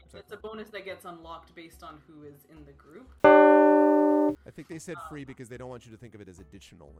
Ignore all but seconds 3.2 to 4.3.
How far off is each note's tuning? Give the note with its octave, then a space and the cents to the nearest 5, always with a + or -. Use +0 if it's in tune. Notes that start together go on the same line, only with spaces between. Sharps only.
D4 +30 G4 +0 C#5 +0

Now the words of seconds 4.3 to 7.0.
I think they said free because they don't want you to think of it as additional.